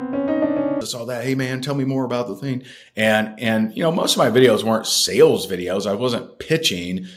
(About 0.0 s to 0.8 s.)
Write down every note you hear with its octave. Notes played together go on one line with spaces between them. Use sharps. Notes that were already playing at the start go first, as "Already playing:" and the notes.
Already playing: B3 C4
C#4
D#4
D4
C#4